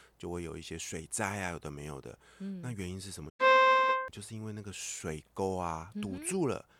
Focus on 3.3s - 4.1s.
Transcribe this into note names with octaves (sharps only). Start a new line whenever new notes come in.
C5